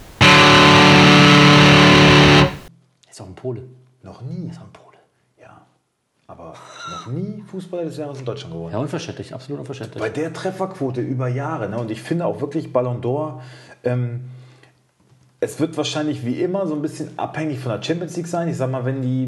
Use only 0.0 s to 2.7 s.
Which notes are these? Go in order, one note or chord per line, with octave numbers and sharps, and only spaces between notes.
D3 F#3